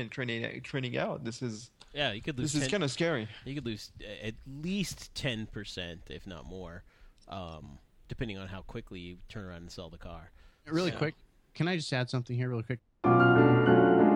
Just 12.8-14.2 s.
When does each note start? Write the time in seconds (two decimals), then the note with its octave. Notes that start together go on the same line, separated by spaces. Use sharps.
13.04 B2 F#3 C#4 F4 D6
13.20 F6
13.35 B2 A3 D4
13.66 F#3 A3 C#4 F4 F#6
13.97 G#3 D4 F4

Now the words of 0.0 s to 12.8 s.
and training trading out. This is Yeah, you could lose. this is kind of scary. You could lose at least ten percent, if not more, um, depending on how quickly you turn around and sell the car. Really Yeah. quick, can I just add something here, really quick?